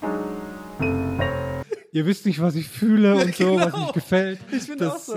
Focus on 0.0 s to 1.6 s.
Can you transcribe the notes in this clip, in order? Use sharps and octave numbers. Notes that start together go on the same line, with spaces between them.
F#3 G#3 D4 D#4
F#1 C3 A3 A4 D#7
F1 C4 C#5 A#6 F7